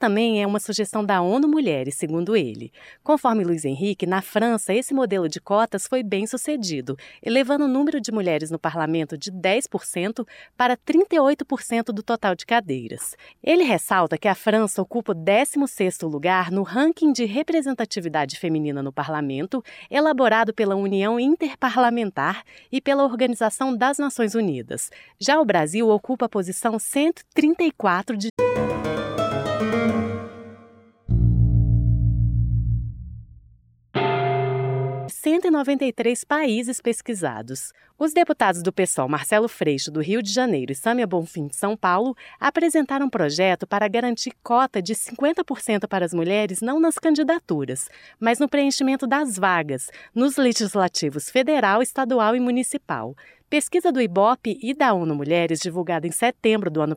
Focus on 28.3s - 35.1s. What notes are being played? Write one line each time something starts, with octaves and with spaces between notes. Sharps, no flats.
B4
D2
E2
D#3
D5
E5
C#3
D#5
A3
A#3
G2
D1 A#1
C3 G4 G#4 F5 A5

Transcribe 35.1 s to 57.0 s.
193 países pesquisados. Os deputados do PSOL Marcelo Freixo, do Rio de Janeiro, e Sâmia Bonfim, de São Paulo, apresentaram um projeto para garantir cota de 50% para as mulheres não nas candidaturas, mas no preenchimento das vagas nos legislativos federal, estadual e municipal. Pesquisa do IBOP e da ONU Mulheres, divulgada em setembro do ano